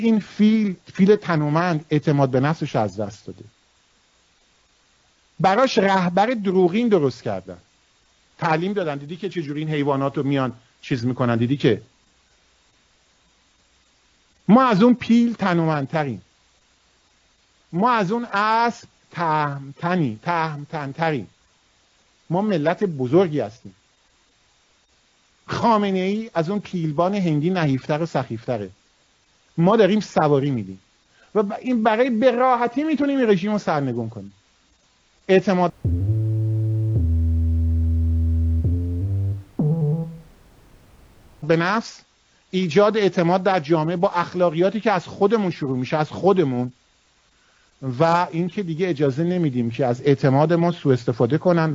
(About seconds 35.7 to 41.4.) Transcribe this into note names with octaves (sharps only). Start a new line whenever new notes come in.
E2
F2
G2
A2
E2
E2
F2
G2
D3
E3
D3
E3